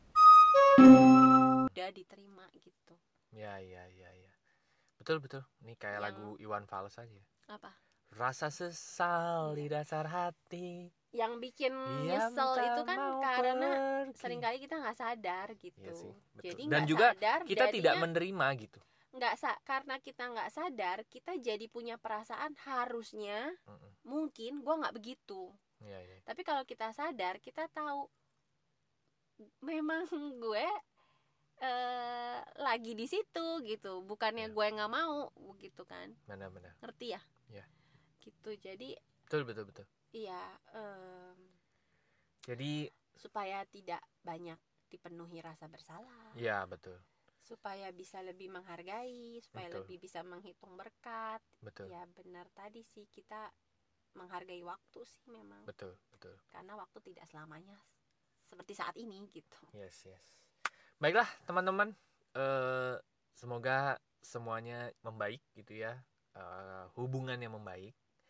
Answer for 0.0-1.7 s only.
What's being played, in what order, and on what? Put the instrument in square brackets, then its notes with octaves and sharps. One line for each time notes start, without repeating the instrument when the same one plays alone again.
[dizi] D#6
C#5
[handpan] C4 [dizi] E6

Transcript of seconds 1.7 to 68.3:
udah diterima gitu ya ya ya ya. Betul betul. Ini kayak Yang- lagu Iwan Fals aja. Apa? Rasa sesal di dasar hati. Yang bikin Diam nyesel itu kan karena pergi. sering kali kita nggak sadar gitu. Iya sih, betul. jadi Dan juga sadar kita tidak jadinya menerima gitu. Nggak sa karena kita nggak sadar kita jadi punya perasaan harusnya Mm-mm. mungkin gua nggak begitu. Iya, iya. tapi kalau kita sadar kita tahu memang gue eh lagi di situ gitu. Bukannya Ya. gue nggak mau begitu kan. Benar-benar. Ngerti ya? Ya. gitu. Jadi betul betul betul. Iya em, jadi supaya tidak banyak dipenuhi rasa bersalah. Ya betul. Supaya bisa lebih menghargai supaya Betul. lebih bisa menghitung berkat. Betul. Ya benar tadi sih kita menghargai waktu sih memang. Betul betul. Karena waktu tidak selamanya seperti saat ini gitu. Yes yes baiklah teman-teman eh semoga semuanya membaik gitu ya Eh, hubungannya membaik